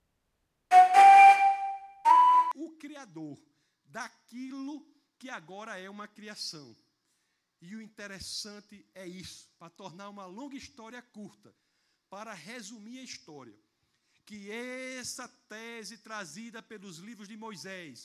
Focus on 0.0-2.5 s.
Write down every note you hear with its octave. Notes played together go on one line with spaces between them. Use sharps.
F#5
G5
A#5
B5